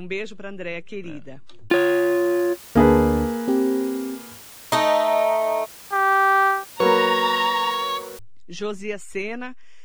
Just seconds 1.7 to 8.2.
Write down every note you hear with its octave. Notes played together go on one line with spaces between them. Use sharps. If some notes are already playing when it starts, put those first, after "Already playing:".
F4 C#5
D2 A#3 D4 G#4 B4 A5
C4 G4
A3 D#4
G4
F#3 A#3 B4 C#5 A#5